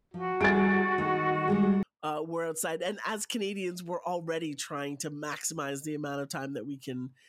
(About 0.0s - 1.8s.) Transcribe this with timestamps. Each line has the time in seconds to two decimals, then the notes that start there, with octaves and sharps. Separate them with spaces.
0.14 F3 F#4
0.41 G3 E4 G#4 A6 D7
0.98 D#3 A3
1.48 G3 G#3 G#4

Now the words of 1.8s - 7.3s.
uh, were outside. And as Canadians, we're already trying to maximize the amount of time that we can